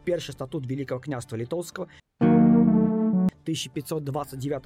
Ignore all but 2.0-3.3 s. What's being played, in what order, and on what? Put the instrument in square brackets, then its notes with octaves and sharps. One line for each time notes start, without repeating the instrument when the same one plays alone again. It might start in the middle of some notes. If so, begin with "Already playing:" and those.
[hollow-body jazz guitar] D#2 D#3 F#3 [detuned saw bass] A#3
[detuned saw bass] A3
F#3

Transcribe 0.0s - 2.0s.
першы статут великого княства літоўского